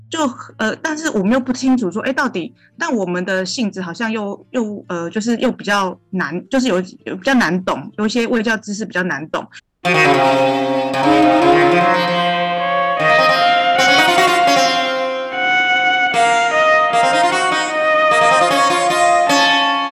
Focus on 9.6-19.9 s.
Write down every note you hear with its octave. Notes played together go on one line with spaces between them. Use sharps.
F3 F#4
D#3
C#3
C3
C#4
C3
C#3 D#4
C3
C#3 F4
D#3
C#3
F3
F#3 C5
F3
F3
C#5
D#3 D#5
A#3
C4
C4
F5
C4 F#5
C#4
D#4
F4
F#4 F5
F4
C#4
C4
F#5
A#3 F5
D#5
A#3 F5
C4
D#4
F4
F#4 F#5
D#4
D#5
A#3
A#3
C4
F4
C#4 C#5
F4
F4 D#5
C#4 A5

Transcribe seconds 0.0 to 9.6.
就呃，但是我们又不清楚说，哎，到底，但我们的性质好像又又呃，就是又比较难，就是有有比较难懂，有一些卫教知识比较难懂，